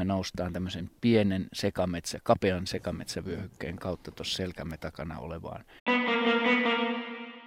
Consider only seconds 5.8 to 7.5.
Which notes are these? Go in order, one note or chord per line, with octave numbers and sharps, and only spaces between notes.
B3
A#3
A#3
B3
A#3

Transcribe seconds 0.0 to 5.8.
me noustaan tämmöisen pienen sekametsä, kapean sekametsävyöhykkeen kautta tuossa selkämme takana olevaan